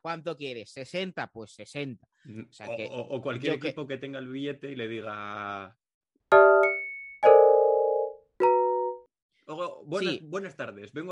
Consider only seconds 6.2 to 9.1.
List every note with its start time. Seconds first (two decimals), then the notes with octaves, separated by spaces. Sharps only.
6.32 G4 D5 E5 A5 D#6 F6
6.63 C#7
7.23 A4 A#4 C5 D5 D#5 G#5
8.40 F#4 B4 A#5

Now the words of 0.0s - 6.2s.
¿cuánto quieres? ¿60? Pues 60. O, sea que o- cualquier que- equipo que... tenga el billete y le diga.